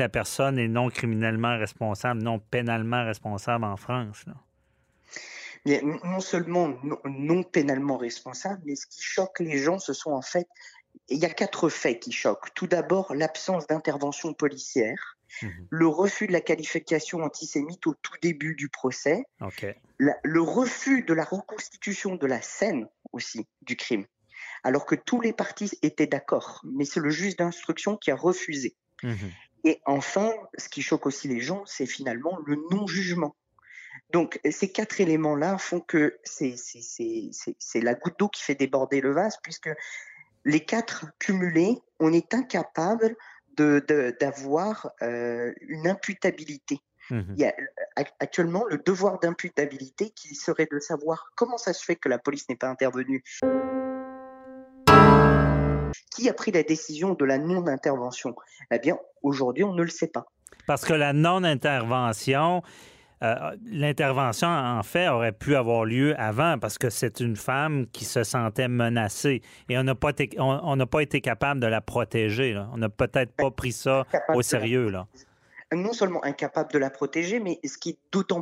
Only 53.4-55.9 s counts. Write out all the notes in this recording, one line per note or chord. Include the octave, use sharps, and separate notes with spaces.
C4
C#2 D3 G3 A3 E4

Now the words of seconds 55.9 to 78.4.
qui a pris la décision de la non-intervention. Eh bien, aujourd'hui, on ne le sait pas. Parce que la non-intervention, euh, l'intervention, en fait, aurait pu avoir lieu avant parce que c'est une femme qui se sentait menacée et on n'a pas, été, on, n'a pas été capable de la protéger. On n'a peut-être pas pris ça au sérieux. Là. Non seulement incapable de la protéger, mais ce qui est d'autant